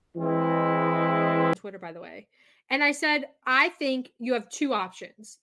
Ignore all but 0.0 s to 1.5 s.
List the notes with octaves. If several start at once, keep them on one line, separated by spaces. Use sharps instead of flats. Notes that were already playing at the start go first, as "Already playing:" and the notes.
E3 G#3 C4 E4